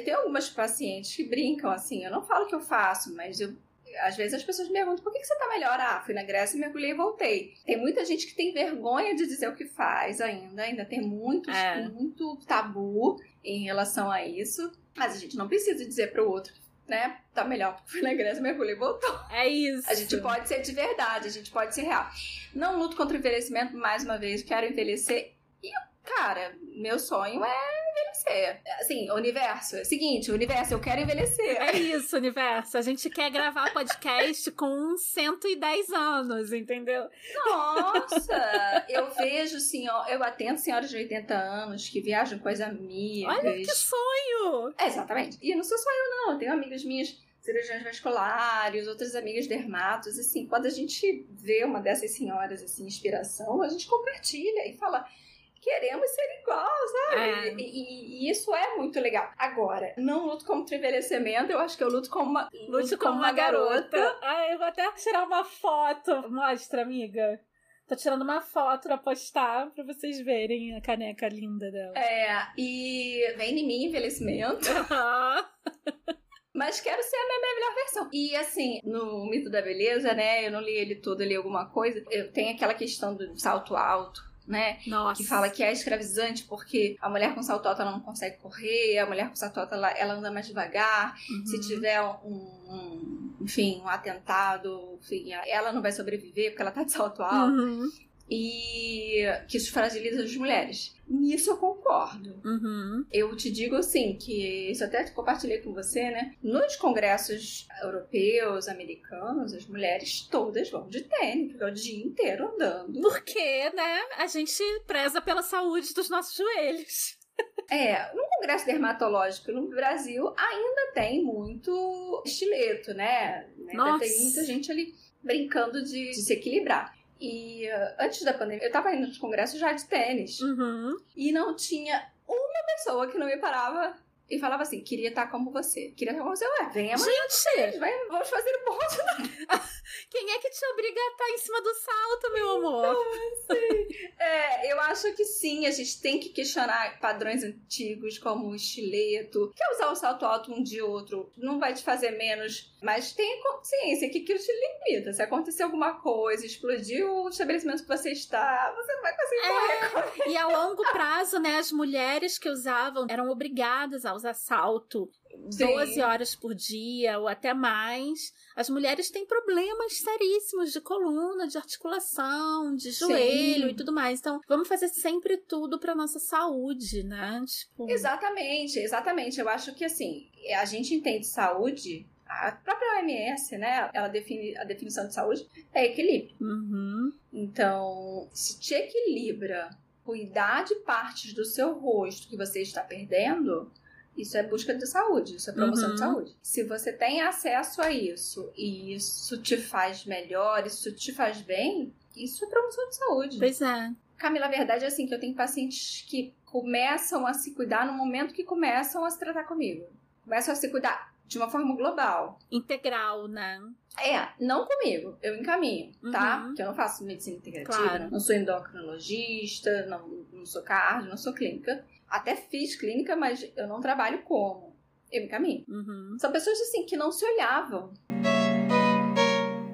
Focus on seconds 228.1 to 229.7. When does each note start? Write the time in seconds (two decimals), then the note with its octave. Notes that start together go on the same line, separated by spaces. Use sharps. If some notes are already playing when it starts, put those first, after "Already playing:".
Already playing: C#3 G3 A#3
228.24 C#5 E5
228.70 B4 D#5
229.16 A#4 C#5